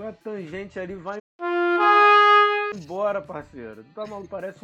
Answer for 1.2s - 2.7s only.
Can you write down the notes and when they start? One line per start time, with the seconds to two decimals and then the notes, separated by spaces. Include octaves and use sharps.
1.42 F4
1.79 G#4